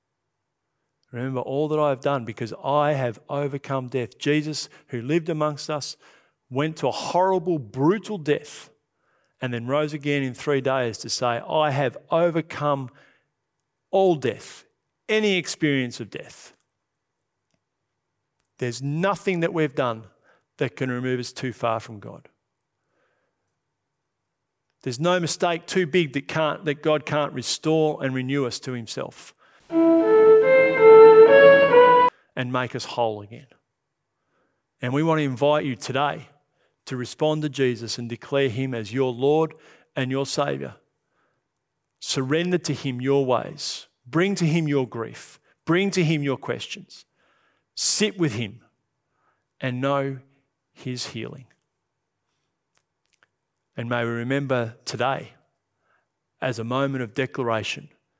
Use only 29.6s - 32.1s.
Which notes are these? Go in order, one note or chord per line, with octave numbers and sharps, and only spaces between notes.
E4
A4
C5
A4
C#5
B4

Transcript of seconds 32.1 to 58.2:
and make us whole again. And we want to invite you today to respond to Jesus and declare Him as your Lord and your Saviour. Surrender to Him your ways. Bring to Him your grief. Bring to Him your questions. Sit with Him and know His healing. And may we remember today as a moment of declaration,